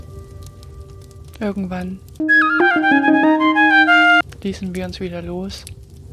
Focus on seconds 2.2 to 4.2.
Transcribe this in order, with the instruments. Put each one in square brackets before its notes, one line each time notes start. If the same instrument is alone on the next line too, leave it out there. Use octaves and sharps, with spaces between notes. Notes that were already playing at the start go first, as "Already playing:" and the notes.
Already playing: [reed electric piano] D#4
[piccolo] G#6
D#6
F6
[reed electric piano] F4 [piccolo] G5
[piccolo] F5
[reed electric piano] D#4
[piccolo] G5
[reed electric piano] C#4 [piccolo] G#5
[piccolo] G#5
[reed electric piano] D#4
[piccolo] G#5
[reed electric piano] D#4 [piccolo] A#5
[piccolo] C6
G#5
G5
F5